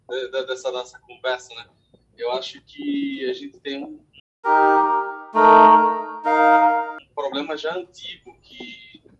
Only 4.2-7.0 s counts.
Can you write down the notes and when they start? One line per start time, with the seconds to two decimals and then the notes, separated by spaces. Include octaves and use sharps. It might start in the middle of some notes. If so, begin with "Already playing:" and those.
4.45 D#4 G4 A#4
5.34 A3 D#4 A#4
6.25 D#4 A#4 F5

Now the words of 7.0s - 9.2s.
problema já antigo que